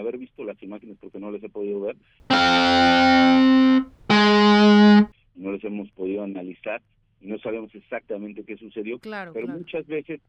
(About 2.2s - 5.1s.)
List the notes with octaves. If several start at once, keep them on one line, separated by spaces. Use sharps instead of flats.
C4 F5
G#3